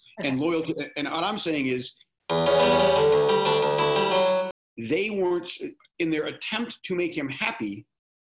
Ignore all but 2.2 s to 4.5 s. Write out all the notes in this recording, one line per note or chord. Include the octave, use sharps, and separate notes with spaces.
E2
E2 C#4
G3 B3
C#4
G3
D3
D2
G3
D2 D4
D2
D2 E4
G3
F#3